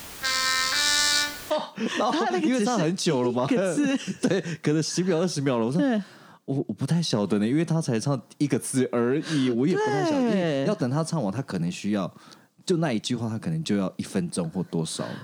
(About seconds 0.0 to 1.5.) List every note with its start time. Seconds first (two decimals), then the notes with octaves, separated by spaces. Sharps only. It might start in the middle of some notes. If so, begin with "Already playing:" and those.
0.24 C4
0.72 D4